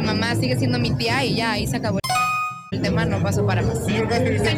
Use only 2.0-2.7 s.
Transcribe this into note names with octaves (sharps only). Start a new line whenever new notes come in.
C6
F#5
D#6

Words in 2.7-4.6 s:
el tema, no pasó para más. Señor Cristian,